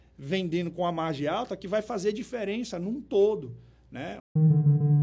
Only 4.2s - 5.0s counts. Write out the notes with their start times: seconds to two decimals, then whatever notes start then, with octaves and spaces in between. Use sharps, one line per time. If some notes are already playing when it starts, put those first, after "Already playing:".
4.35 D#3
4.50 D3
4.66 D3
4.80 D3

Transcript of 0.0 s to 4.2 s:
vendendo com a margem alta que vai fazer diferença num todo. Né?